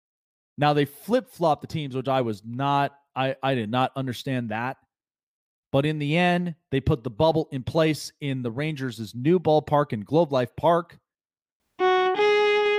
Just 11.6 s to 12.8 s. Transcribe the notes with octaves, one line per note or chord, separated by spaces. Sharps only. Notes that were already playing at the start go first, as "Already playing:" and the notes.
F#4
G#4